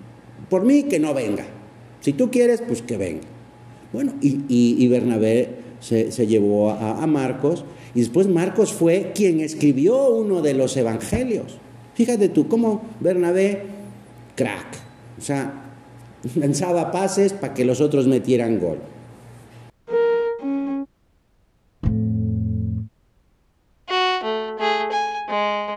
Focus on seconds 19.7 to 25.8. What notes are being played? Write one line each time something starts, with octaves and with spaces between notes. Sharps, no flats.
A#4
C#4
F2 A2
F#4
A3
A3 G#4
G#5
G#3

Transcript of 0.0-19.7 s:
por mí que no venga. Si tú quieres, pues que venga. Bueno, y, y, Bernabé se, llevó a, Marcos y después Marcos fue quien escribió uno de los evangelios. Fíjate tú, cómo Bernabé, crack, o sea, lanzaba pases para que los otros metieran gol.